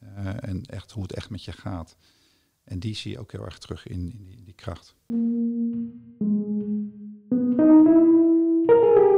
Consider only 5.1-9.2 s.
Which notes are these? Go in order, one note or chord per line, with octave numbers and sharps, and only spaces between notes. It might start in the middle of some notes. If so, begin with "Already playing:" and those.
Already playing: A#3
G#3
B3
D#4
E4
A#4
G#4
G4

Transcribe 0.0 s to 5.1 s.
en echt hoe het echt met je gaat. En die zie je ook heel erg terug in, in, die, in die, kracht.